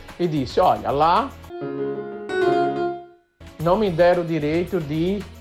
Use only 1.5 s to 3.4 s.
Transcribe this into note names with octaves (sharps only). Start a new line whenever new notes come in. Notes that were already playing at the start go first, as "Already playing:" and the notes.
Already playing: F4
C#3
G#3
G#3
G#3
G#3 F#4
F4
C#3
F4
G#3
F4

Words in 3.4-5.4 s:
não me deram o direito de